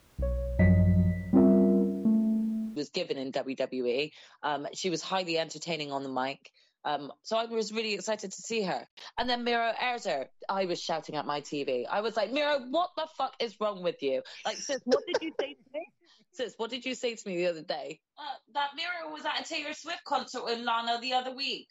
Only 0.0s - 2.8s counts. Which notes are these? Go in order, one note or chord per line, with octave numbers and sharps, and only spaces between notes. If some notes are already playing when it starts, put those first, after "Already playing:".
B1 C#5
A1 F#2 F3 F#3 D#5 B6
G3 C4 C#4 F4 A#4 E5
A3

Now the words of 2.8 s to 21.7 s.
was given in WWE. Um, she was highly entertaining on the mic. Um, so I was really excited to see her. And then Miro Erzer, I was shouting at my TV. I was like, Miro, what the fuck is wrong with you? Like, sis, what did you say to me? Sis, what did you say to me the other day? Uh, that Miro was at a Taylor Swift concert with Lana the other week.